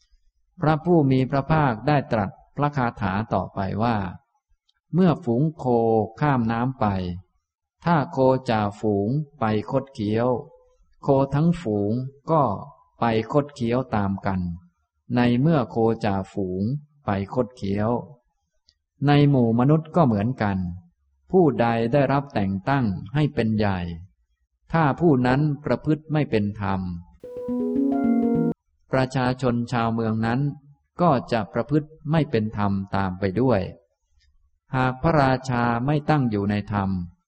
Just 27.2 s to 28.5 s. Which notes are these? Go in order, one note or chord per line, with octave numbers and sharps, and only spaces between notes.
B4
B4
B3
G#4
C#4
F5
A#3
A#4
E3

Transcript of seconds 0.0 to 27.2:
พระผู้มีพระภาคได้ตรัสพระคาถาต่อไปว่าเมื่อฝูงโคข้ามน้ำไปถ้าโคจ่าฝูงไปคดเคี้ยวโคทั้งฝูงก็ไปคดเคี้ยวตามกันในเมื่อโคจ่าฝูงไปคดเคี้ยวในหมู่มนุษย์ก็เหมือนกันผู้ใดได้รับแต่งตั้งให้เป็นใหญ่ถ้าผู้นั้นประพฤติไม่เป็นธรรม